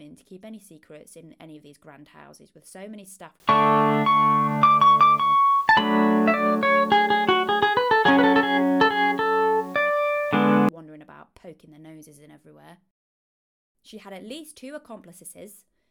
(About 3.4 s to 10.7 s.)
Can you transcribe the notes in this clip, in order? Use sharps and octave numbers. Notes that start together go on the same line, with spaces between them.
D3 A3 D4 C#6
C#6
D6
C#6
D6
C#6
A5
F#3 A3 D4 B5
E5
D5
C#5
G#4
G#4
F#4
G#4
G#4
B4
A4
F#3 C#4 G#4
B4
A4
A4
G#4
A4
G#4
A4
D5
D3 G#3 B3 D4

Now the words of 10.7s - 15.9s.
wandering about poking their noses in everywhere. She had at least two accomplices